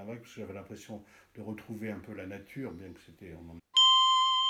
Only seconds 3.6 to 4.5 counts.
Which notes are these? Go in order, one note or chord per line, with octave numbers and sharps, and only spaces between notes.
C6 G7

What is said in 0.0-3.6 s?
vagues parce que j'avais l'impression de retrouver un peu la nature, bien que c'était, on en